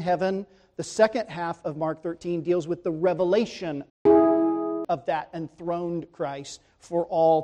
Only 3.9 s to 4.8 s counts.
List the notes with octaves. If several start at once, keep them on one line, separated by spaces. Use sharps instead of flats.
E4 G#4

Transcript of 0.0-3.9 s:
heaven. The second half of Mark 13 deals with the revelation